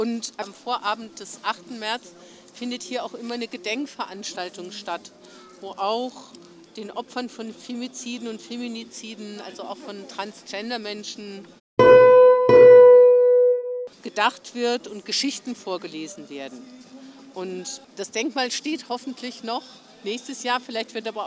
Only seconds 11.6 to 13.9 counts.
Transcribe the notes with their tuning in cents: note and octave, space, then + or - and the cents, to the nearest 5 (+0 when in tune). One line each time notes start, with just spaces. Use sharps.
B4 +30
B4 +0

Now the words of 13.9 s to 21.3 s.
gedacht wird und Geschichten vorgelesen werden. Und das Denkmal steht hoffentlich noch nächstes Jahr, vielleicht wird aber